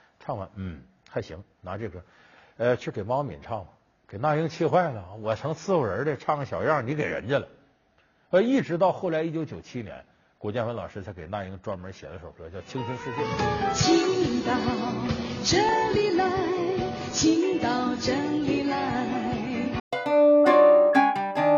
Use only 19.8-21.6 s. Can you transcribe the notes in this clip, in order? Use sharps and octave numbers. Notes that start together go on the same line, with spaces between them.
B4 F5
D4
G3 D#4 F4 F#4 C#5 D5
G#3 C#4 G5 G#5
G3
D#3 D4 G#5